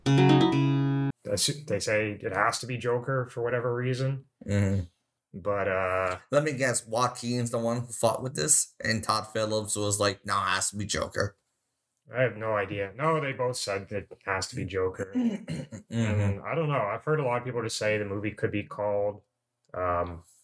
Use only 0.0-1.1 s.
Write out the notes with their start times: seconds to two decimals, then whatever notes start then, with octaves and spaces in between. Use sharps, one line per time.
0.06 C#3
0.18 F#3
0.29 D#4
0.41 E4
0.52 C#3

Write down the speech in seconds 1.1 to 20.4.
they say it has to be Joker for whatever reason. Mm-hmm. But uh, Let me guess, Joaquin's the one who fought with this, and Todd Phillips was like, "No, it has to be Joker." I have no idea. No, they both said it has to be Joker. Mhm. And I don't know. I've heard a lot of people just say the movie could be called um,